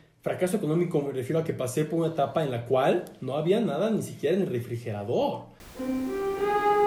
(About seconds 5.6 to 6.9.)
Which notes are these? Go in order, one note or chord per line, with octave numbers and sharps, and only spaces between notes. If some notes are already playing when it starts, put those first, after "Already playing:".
C4
G4
G#4